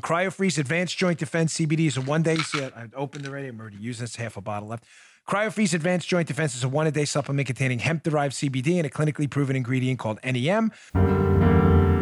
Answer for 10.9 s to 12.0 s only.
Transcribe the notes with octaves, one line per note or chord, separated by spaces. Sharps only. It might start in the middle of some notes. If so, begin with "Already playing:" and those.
F#2 D3 G3 A#3
F2
E2 D3 G3 A#3
F2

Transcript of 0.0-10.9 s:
CryoFreeze Advanced Joint Defense CBD is a one day. See, I opened the already. I'm already using this half a bottle left. CryoFreeze Advanced Joint Defense is a one a day supplement containing hemp derived CBD and a clinically proven ingredient called NEM